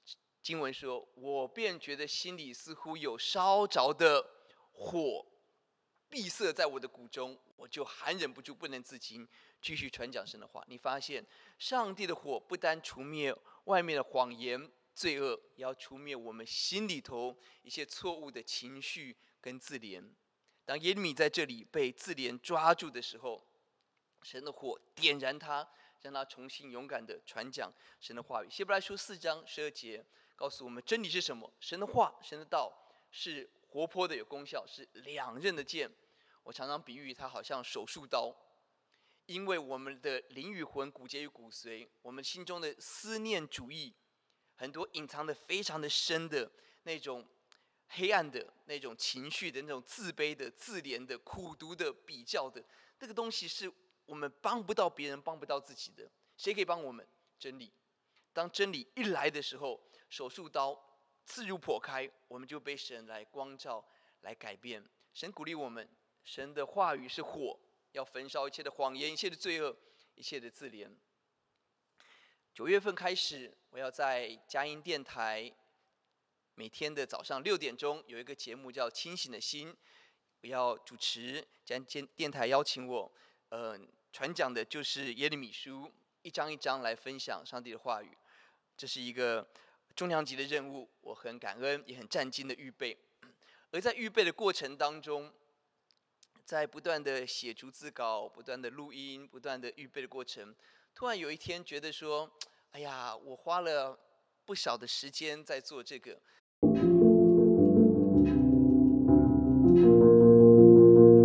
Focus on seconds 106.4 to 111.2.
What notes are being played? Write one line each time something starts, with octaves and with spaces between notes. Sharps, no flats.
A1
F3
A3
F3
A3
G2
A3
G2
D2
C3
C3
C3
C3
D2
D2
C3
F3
A#2
A#2
A#2
A#2
F3
A#2
A#2